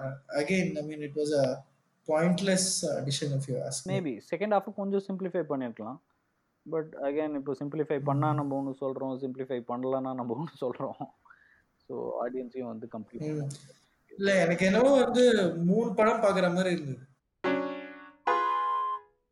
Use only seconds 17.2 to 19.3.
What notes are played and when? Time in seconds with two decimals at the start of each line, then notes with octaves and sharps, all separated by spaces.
17.44 F#3 C#4 D4
18.27 F4 G#4 B4 C6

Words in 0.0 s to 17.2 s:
again I mean it was a pointless addition of you ask maybe second half கொஞ்சம் சிம்பிளிஃபை பண்ணியிருக்கலாம் பட் அகைன் இப்போ சிம்பிளிஃபை பண்ணா நம்ம ஒன்று சொல்றோம். சிம்பிளிஃபை பண்ணலன்னா நம்ம ஒன்று சொல்றோம். ஸோ ஆடியன்ஸையும் வந்து கம்ப்ளீட் இல்ல எனக்கு என்னவோ வந்து மூணு படம் பாக்குற மாதிரி இருந்தது.